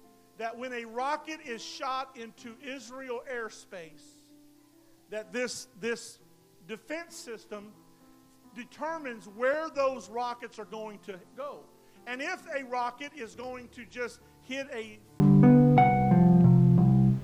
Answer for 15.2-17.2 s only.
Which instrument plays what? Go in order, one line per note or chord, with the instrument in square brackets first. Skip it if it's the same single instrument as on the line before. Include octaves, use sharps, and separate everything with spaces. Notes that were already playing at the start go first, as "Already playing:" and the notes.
Already playing: [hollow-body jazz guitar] D3 G3
B3
C2 F#5
F3
C3
C2